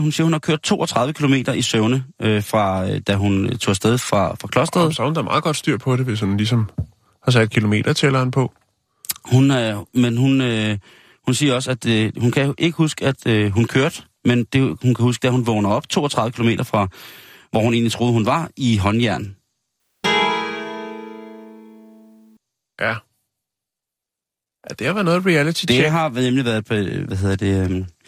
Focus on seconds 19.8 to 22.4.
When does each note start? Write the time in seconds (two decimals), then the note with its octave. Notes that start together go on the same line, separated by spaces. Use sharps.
20.04 A3 E4 G#4 A#4